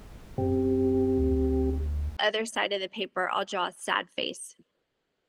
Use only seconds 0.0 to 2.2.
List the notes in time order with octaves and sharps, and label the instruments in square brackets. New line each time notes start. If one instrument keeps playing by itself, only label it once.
[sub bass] F#2 [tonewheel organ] C4 G4
[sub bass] D2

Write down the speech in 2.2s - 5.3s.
other side of the paper, I'll draw a sad face.